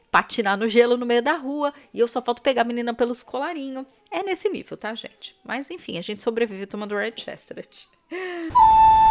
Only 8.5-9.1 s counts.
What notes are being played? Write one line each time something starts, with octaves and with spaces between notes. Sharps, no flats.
B5
A5